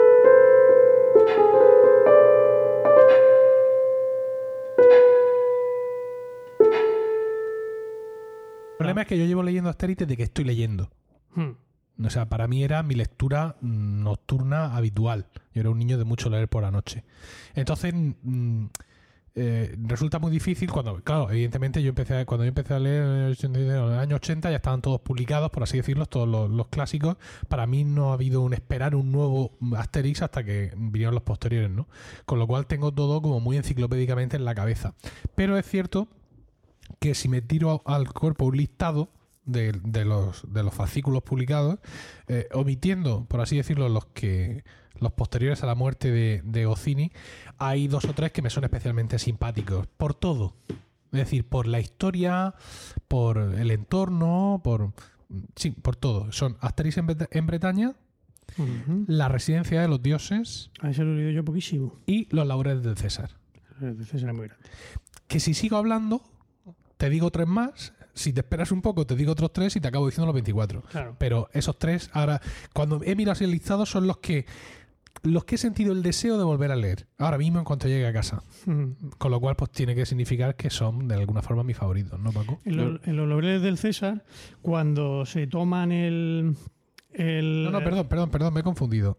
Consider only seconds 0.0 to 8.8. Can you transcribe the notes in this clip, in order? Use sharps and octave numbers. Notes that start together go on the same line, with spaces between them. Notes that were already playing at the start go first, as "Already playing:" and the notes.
Already playing: A4 B4
C5
B4
A4
G#4
C5
B4
C5
D5
D5
C5
B4
A4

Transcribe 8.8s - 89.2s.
problema es que yo llevo leyendo Asterix desde que estoy leyendo. Hmm. O sea, para mí era mi lectura mm, nocturna habitual. Yo era un niño de mucho leer por la noche. Entonces, mm, eh, resulta muy difícil cuando, claro, evidentemente yo empecé a- cuando yo empecé a leer en el 89, en el año 80 ya estaban todos publicados, por así decirlo, todos los, los clásicos. Para mí no ha habido un esperar un nuevo Asterix hasta que vinieron los posteriores, ¿no? Con lo cual tengo todo como muy enciclopédicamente en la cabeza. Pero es cierto que si me tiro al cuerpo un listado de, de los, de los fascículos publicados, eh, omitiendo, por así decirlo, los que los posteriores a la muerte de, de hay dos o tres que me son especialmente simpáticos. Por todo. Es decir, por la historia, por el entorno, por... Sí, por todo. Son Asterix en, Breta- en Bretaña. La residencia de los dioses A eso lo he leído yo poquísimo. y Los laureles de César. Entonces era muy grande. que si sigo hablando, te digo tres más. Si te esperas un poco, te digo otros tres y te acabo diciendo los 24. Claro. Pero esos tres, ahora, cuando he mirado así el listado, son los que los que he sentido el deseo de volver a leer. Ahora mismo en cuanto llegue a casa. Mm. Con lo cual, pues tiene que significar que son de alguna forma mis favoritos, ¿no, Paco? En, lo- en los laureles del César, cuando se toman el. el No, no, perdón, perdón, perdón, me he confundido.